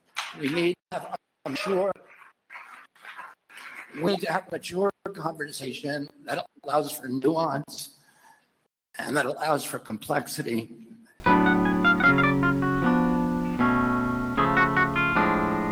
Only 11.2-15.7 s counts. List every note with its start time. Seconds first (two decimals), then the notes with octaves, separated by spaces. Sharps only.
11.26 A2 F#3 B3 D4 B4
11.46 F#5
11.65 G#5
11.85 F5
12.00 F#5
12.03 C#3 F#3 C#4 F5
12.18 F5
12.24 D5
12.43 F4
12.62 F#4
12.82 F3 B3 D4
13.59 B2 A3 C#4
14.37 C#3 F3 A3 G#4
14.57 F#4
14.77 F#4
14.96 F4
15.16 A2 F3 G#3 D4